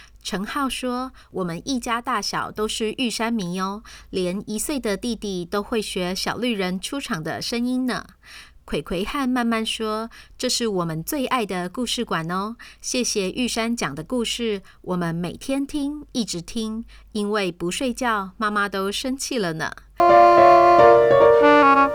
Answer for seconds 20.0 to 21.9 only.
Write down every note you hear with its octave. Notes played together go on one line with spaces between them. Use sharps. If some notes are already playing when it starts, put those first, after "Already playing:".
Already playing: F4 C#5 E5
D5 F5
C#5 E5
A#4 D5
C#5
A#4 D5
D4
C#4
C#4